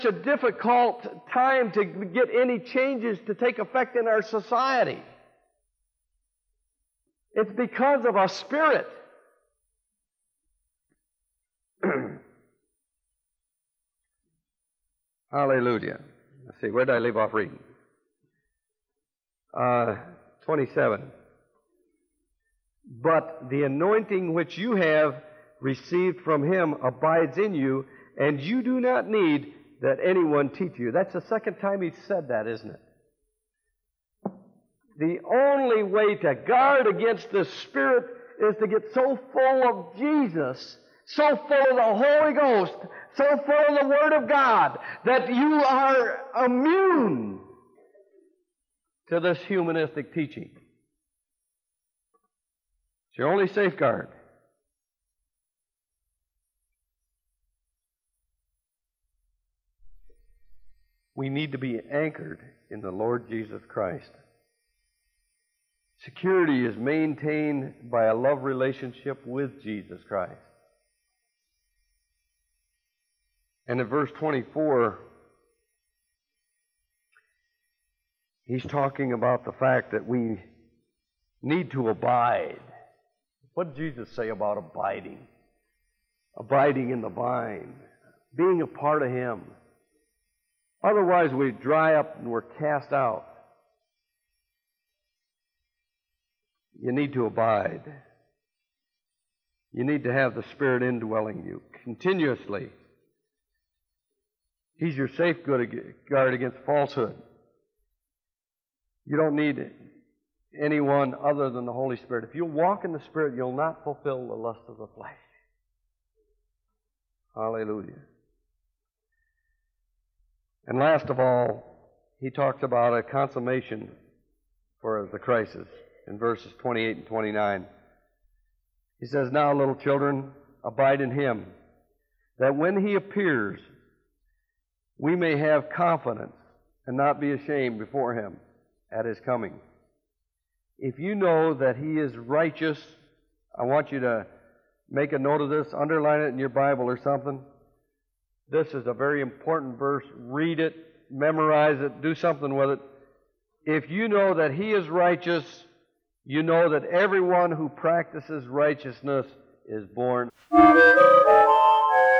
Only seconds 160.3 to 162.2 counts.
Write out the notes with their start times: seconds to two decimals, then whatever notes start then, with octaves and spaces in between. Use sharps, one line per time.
160.52 D#4 E4 F5 D6
160.71 B4 G6
160.93 C5 C#5 D#6
161.24 A4 D5 D#5 G#5
161.45 A5 C6
161.90 C5 F#5 G#6